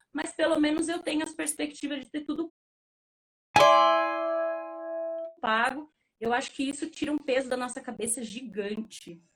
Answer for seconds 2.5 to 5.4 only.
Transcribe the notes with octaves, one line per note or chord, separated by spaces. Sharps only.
E4 D5 G#5 C6